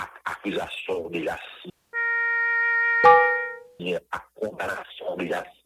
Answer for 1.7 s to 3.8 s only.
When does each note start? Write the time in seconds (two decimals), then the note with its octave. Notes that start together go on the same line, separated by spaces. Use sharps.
1.95 A#4
3.04 B4 G#5 D6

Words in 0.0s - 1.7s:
accusation de la